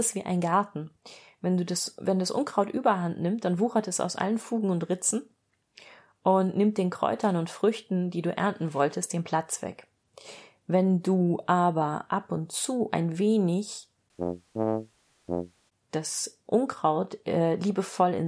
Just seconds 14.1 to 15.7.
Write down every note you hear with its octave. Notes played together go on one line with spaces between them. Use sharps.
F2
A2
F2